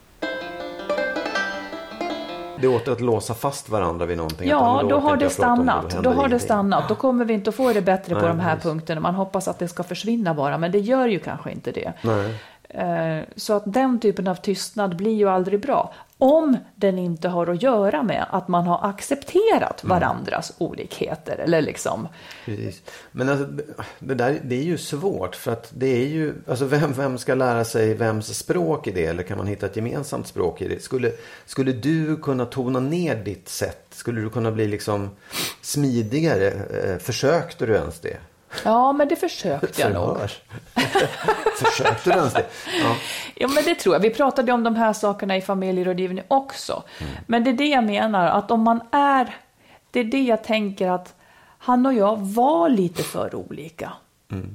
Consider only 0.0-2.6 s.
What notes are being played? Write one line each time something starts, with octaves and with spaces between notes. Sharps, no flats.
E4 C5
F3
D4
G3
D5
C4 C5
E4 B4
A4
G3 G4
D4
E4
A3
F4
D4 E4
F3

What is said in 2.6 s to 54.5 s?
Det är åt att låsa fast varandra vid någonting. Ja, då orkar har det stannat. händer Då har det stannat. Då kommer vi inte att få det bättre på Nej, de här precis. punkterna. Man hoppas att det ska försvinna bara, men det gör ju kanske inte det. Nej. Eh, Så att den typen av tystnad blir ju aldrig bra. Om den inte har att göra med att man har accepterat Mm. varandras olikheter. Eller liksom, Precis. Men alltså, det där det är ju svårt. För att det är ju, alltså vem, vem ska lära sig vems språk i det? Eller kan man hitta ett gemensamt språk i det? Skulle, skulle du kunna tona ner ditt sätt? Skulle du kunna bli liksom smidigare? Eh, försökte du ens det? Ja men det försökte jag nog. Försökte du ens det? Ja. Ja, men det tror jag. Vi pratade om de här sakerna i familjerådgivning också. Men det är det jag menar, att om man är... Det är det jag tänker att han och jag var lite för olika.